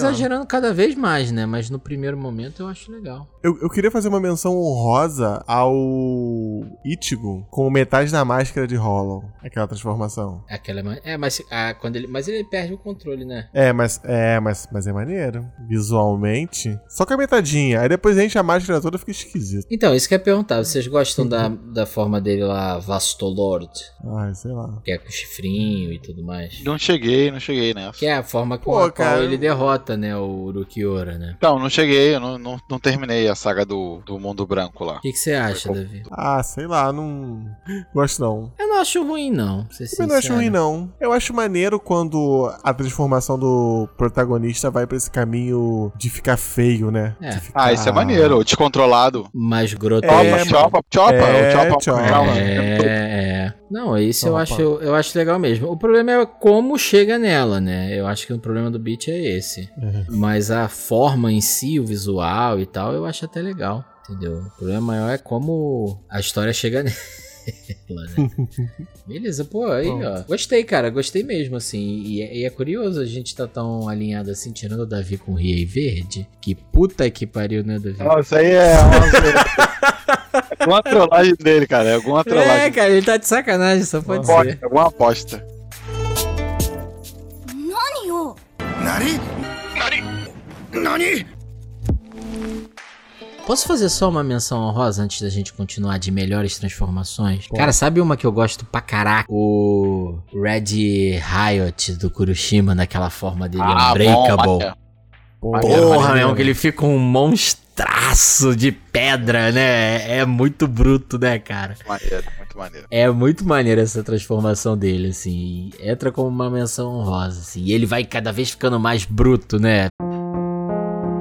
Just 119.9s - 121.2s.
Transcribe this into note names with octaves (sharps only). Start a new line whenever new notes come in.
F3
F3
G#3
F3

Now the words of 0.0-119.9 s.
exagerando cada vez mais, né? Mas no primeiro momento eu acho legal. Eu, eu queria fazer uma menção honrosa ao Ichigo com metade da máscara de Hollow. Aquela transformação. Aquela é ma- É, mas ah, quando ele. Mas ele perde o controle, né? É, mas é, mas, mas é maneiro. Visualmente. Só com a metadinha. Aí depois enche a máscara toda fica esquisito. Então, isso que eu ia perguntar. Vocês gostam da, da forma dele lá, Vastolord? Ai, sei lá. Que é com chifrinho e tudo mais. Não cheguei, não cheguei nessa. Que é a forma com Pô, a qual cara, ele eu- derrota, né? O Urukiora, né? Então, não cheguei, eu não, não, não terminei a saga do, do Mundo Branco lá. O que você acha, Davi? Ah, sei lá, não. Gosto não. Eu não acho ruim, não. Também não acho ruim, não. Eu acho maneiro quando a transformação do protagonista vai pra esse caminho de ficar feio, né? É. Ficar- Ah, isso é maneiro, descontrolado. Mais É, grotesco. mas- Chopa, chopa, chopa, É, chopa. chopa. Não, É, é. Não, isso eu acho, eu acho legal mesmo. O problema é como chega nela, né? Eu acho que o problema do beat é esse. Uhum. Mas a forma em si, o visual e tal, eu acho até legal. Entendeu? O problema maior é como a história chega nela, né? Beleza, pô, aí, Bom. ó. Gostei, cara, gostei mesmo, assim. E, é- e é curioso a gente tá tão alinhado assim, tirando o Davi com o Riei Verde. Que puta que pariu, né, Davi? Não, isso aí é uma... alguma trollagem dele, cara. É alguma É, trollagem. cara, ele tá de sacanagem, só pode ser. Aposta, alguma aposta. 何を Posso fazer só uma menção honrosa antes da gente continuar de melhores transformações? Cara, sabe uma que eu gosto pra caraca? O Red Riot do Kuroshima, naquela forma dele Unbreakable. Ah. Pô, Maneiro, Porra, maneiro. meu, que ele fica um monstraço de pedra, né? É muito bruto, né, cara? Maneiro, muito maneiro. É muito maneiro essa transformação dele, assim. Entra como uma menção honrosa, assim. E ele vai cada vez ficando mais bruto, né?